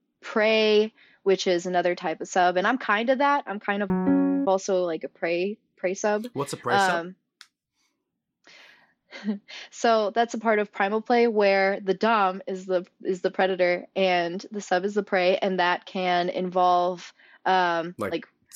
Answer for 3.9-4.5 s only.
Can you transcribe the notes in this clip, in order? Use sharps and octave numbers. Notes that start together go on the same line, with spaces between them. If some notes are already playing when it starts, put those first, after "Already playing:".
Already playing: F#3
C#4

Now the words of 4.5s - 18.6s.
also like a prey prey sub What's a prey sub? um, so that's a part of primal play where the dom is the is the predator and the sub is the prey, and that can involve um, Like like,